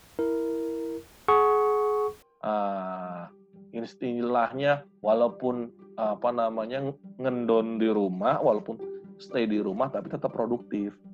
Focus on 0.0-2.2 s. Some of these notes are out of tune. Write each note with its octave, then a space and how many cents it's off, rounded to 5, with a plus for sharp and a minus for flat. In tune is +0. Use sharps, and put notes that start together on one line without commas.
E4 +0 A#4 +0
G#4 +25 F#5 +0 C#6 +0